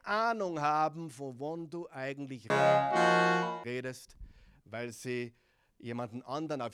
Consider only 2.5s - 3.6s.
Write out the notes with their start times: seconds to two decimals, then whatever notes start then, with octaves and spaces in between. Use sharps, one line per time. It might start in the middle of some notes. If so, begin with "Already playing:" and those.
Already playing: C#3 F3 G#3 C#5 D#5
2.59 F5
2.74 G#5
2.91 F3 A#3 D#4 F#4
3.43 B5